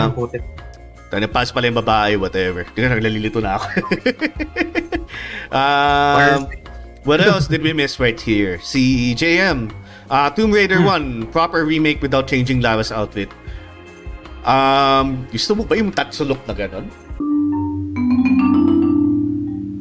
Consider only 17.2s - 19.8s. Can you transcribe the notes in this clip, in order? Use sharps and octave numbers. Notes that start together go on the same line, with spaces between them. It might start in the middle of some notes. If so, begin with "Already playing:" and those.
Already playing: D4
G2
F#2
F#2
E2 B3
C4
G3
C4
F#2 D4
E4
F#2
E4
A2 D4
A2
D2
G3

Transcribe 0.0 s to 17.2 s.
yan, putik. Tayo Paz pala yung babae, whatever. Tingnan, nalilito na ako. um, what else did we miss right here? Si JM, uh, Tomb Raider 1, proper remake without changing Lava's outfit. Um, gusto mo ba yung Tatsulok na ganon?